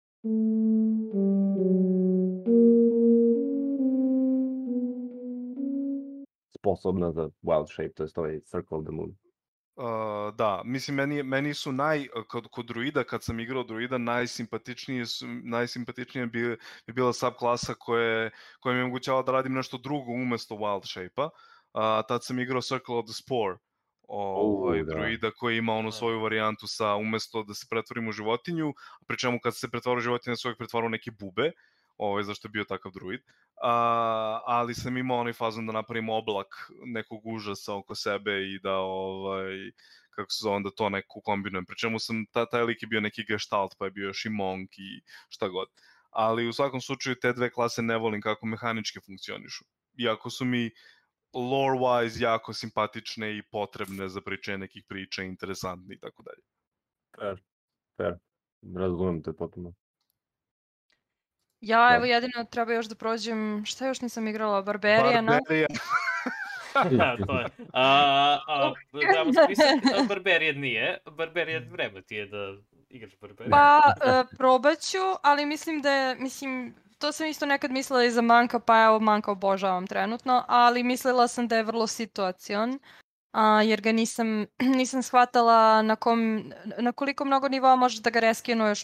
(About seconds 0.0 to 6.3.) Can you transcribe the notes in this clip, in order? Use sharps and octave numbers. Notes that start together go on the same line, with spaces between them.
A3
G3
F#3
A#3
A#3
C#4
C4
B3
B3
C#4